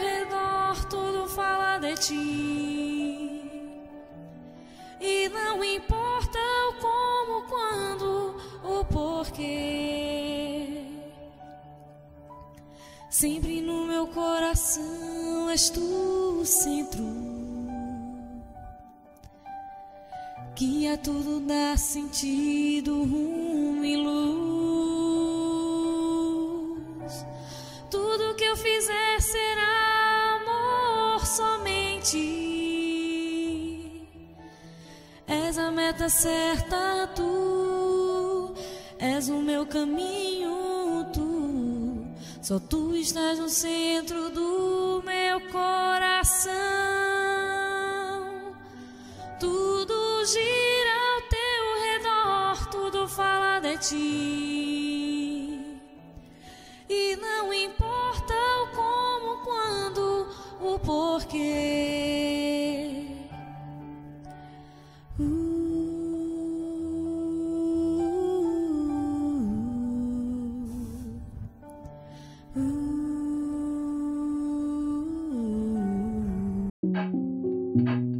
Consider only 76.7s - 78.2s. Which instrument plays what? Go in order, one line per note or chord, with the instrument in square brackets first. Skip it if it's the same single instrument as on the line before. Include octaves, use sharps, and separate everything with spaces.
[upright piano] F#3
C4
F#4
B2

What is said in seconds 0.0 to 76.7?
redor, tudo fala de ti. E não importa o como, quando, o porquê. Sempre no meu coração és tu o centro que a tudo dá sentido, rumo e luz. Tudo que eu fizer será amor somente. És a meta certa, tu és o meu caminho só tu estás no centro do meu coração. Ti. E não importa o como, quando, o porquê.